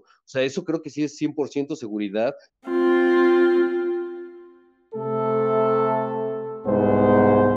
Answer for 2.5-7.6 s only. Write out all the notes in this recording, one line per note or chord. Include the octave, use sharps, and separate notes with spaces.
C4 F4
C3 A3 A4
C2 G#2 B3 C5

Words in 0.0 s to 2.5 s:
O sea, eso creo que sí es 100% seguridad